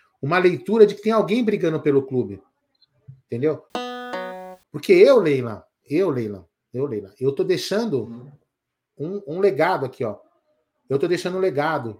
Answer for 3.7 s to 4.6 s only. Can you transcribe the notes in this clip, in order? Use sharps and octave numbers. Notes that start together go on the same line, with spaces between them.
B3
F#3